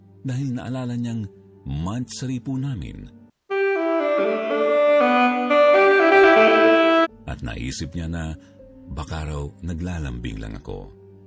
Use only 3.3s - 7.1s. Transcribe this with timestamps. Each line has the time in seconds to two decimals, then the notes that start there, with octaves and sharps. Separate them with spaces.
3.51 G4
3.76 E4
4.00 D4
4.19 G3
4.25 A3
4.51 D4
5.00 B3
5.50 D4
5.74 G4
5.99 E4
6.12 G4
6.24 E4
6.36 A3
6.48 E4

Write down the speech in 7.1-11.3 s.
at naisip niya na baka raw naglalambing lang ako.